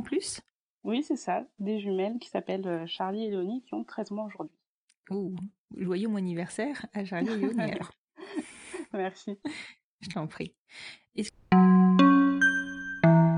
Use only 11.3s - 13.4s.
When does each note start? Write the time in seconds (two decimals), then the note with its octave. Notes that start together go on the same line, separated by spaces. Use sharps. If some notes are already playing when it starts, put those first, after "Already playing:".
11.52 F#3
11.99 C#4
12.41 G6
13.04 E3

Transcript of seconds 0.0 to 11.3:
plus? Oui, c'est ça, des jumelles qui s'appellent Charlie et Léonie qui ont 13 mois aujourd'hui. Ouh, joyeux mon anniversaire à Charlie et alors. Merci. Je t'en prie. Est-ce